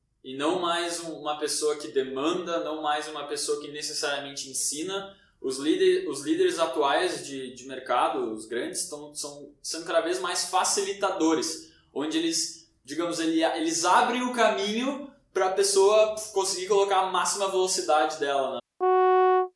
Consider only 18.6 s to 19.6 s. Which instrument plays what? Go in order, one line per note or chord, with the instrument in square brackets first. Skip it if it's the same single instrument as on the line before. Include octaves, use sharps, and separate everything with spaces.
[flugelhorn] F#4